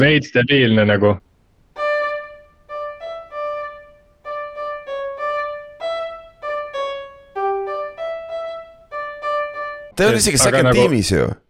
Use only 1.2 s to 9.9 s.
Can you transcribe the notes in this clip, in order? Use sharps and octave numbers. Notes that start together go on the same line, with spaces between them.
D5
D5
E5
D5
D5
D5
C#5
D5
E5
D5
C#5
G4
D5
E5
E5
D5
D5
D5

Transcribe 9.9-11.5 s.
ta ei ole isegi second nagu, tiimis ju